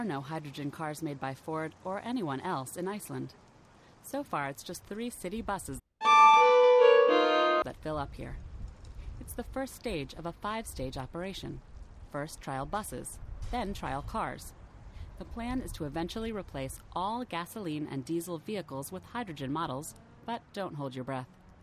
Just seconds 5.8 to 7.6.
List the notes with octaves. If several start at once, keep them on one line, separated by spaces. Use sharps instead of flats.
A5 D6
B4
A#4 C#5
D#4 F4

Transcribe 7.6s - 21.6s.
that fill up here. It's the first stage of a five-stage operation. First, trial buses, then trial cars. The plan is to eventually replace all gasoline and diesel vehicles with hydrogen models, but don't hold your breath.